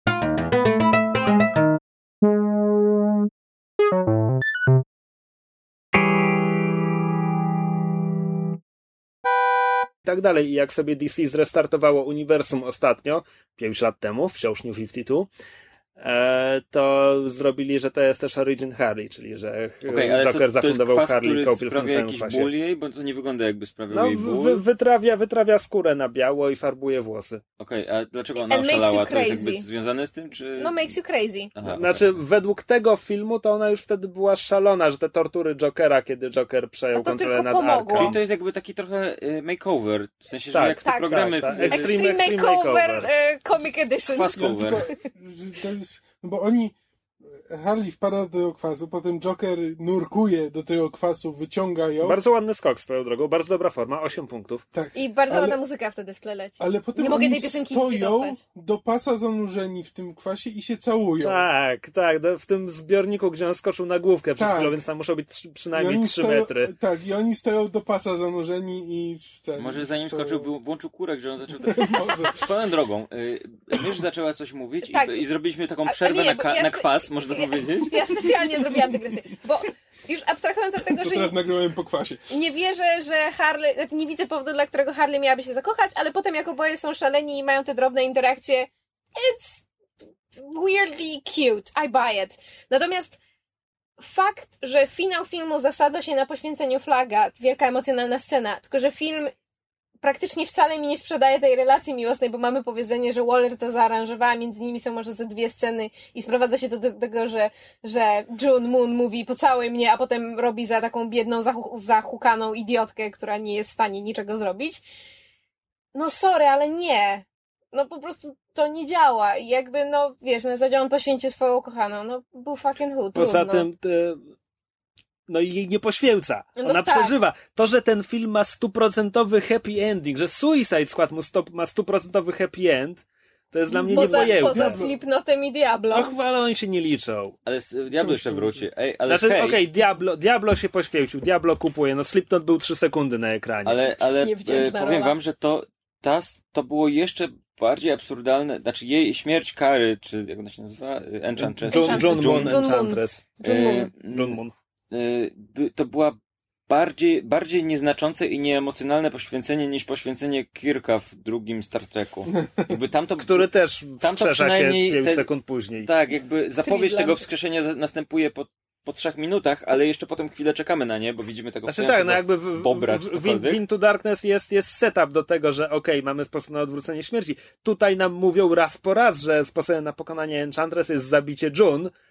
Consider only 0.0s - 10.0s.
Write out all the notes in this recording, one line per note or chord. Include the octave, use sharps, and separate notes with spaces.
F4
D#2
E2
B3
A3
E4
E5
C4
G#3
E5
D#3
G#3
G#4
F#3
A2
C3
A6
F#6
C3
E3 G3 G4 G#4 C#5
B4 G5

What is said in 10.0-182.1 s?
tak dalej. I jak sobie DC zrestartowało uniwersum ostatnio, 5 lat temu, wciąż New 52, e, to zrobili, że to jest też Origin Harley, czyli że ale Joker to, zafundował to kwas, Harley który Copiel w tym sprawia samym jakiś ból jej, bo to nie wygląda jakby sprawiał No, jej ból. wy, wytrawia, wytrawia skórę na biało i farbuje włosy. Okej, a dlaczego ona And oszalała? To jest jakby związane z tym, czy... No makes you crazy. Aha, Znaczy, okej. według tego filmu to ona już wtedy była szalona, że te tortury Jokera, kiedy Joker przejął No kontrolę nad pomogło. Czyli Arkham. to jest jakby taki trochę y, makeover, w sensie, Tak, że jak te tak, programy tak, w... tak. Extreme, Extreme Makeover, Makeover. e, Comic Edition. Kwas No bo oni, Harley wpada do tego kwasu, potem Joker nurkuje do tego kwasu, wyciąga ją. Bardzo ładny skok swoją drogą, bardzo dobra forma, 8 punktów. tak, I bardzo ale, ładna muzyka wtedy w tle leci. ale potem Nie mogę oni tej piosenki stoją do pasa zanurzeni w tym kwasie i się całują. Tak, tak, w tym zbiorniku, gdzie on skoczył na główkę przed Tak. chwilą, więc tam muszą być trzy- przynajmniej oni 3 stoją, metry. Tak, i oni stoją do pasa zanurzeni i... Ten, Może zanim stoją- skoczył, włączył kurek, że on zaczął... Swoją drogą, y, mysz zaczęła coś mówić Tak. i, i zrobiliśmy taką A- a przerwę nie, na, ka- ja na kwas, można ja- powiedzieć. Ja specjalnie zrobiłam dygresję, bo już abstrahując od tego, To że teraz nagrałem po kwasie. nie wierzę, że Harley, znaczy nie widzę powodu, dla którego Harley miałaby się zakochać, ale potem jak oboje są szaleni i mają te drobne interakcje, it's weirdly cute. I buy it. Natomiast fakt, że finał filmu zasadza się na poświęceniu flaga, wielka emocjonalna scena, tylko że film praktycznie wcale mi nie sprzedaje tej relacji miłosnej, bo mamy powiedzenie, że Waller to zaaranżowała, między nimi są może ze dwie sceny i sprowadza się to do tego, że, że June Moon mówi pocałuj mnie, a potem robi za taką biedną, zahukaną idiotkę, która nie jest w stanie niczego zrobić. No sorry, ale nie. No po prostu to nie działa. I jakby, no wiesz, na zasadzie on poświęcił swoją ukochaną. No był fucking hood. Poza trudno. tym, te, no i jej nie poświęca. No Ona tak. przeżywa. To, że ten film ma stuprocentowy happy ending, że Suicide Squad mu ma stuprocentowy happy end, to jest dla mnie poza, niepojęte. poza Slipknotem i Diablo. Och, ale oni się nie liczą. Ale Diablo jeszcze wróci. Ej, ale Znaczy, okej, Diablo, Diablo się poświęcił, Diablo kupuje, no Slipknot był 3 sekundy na ekranie. ale, ale e, powiem rola. wam, że to, ta, to było jeszcze bardziej absurdalne, znaczy jej śmierć Kary, czy jak ona się nazywa? Y, Enchantress. John, Enchantress. John Moon, John. Enchantress. John Moon. E, John Moon. By- to była bardziej, bardziej nieznaczące i nieemocjonalne poświęcenie niż poświęcenie Kirka w drugim Star Treku. Jakby tamto, Który też Tam to wskrzesza się przynajmniej 5 te- sekund później. Tak, jakby zapowiedź tego wskrzeszenia następuje po, po trzech minutach, ale jeszcze potem chwilę czekamy na nie, bo widzimy tego Znaczy tak, no wstającego jakby w, Bobra w, w, w cokolwiek. Into Darkness jest, jest setup do tego, że okej, mamy sposób na odwrócenie śmierci. Tutaj nam mówią raz po raz, że sposobem na pokonanie Enchantress jest zabicie June,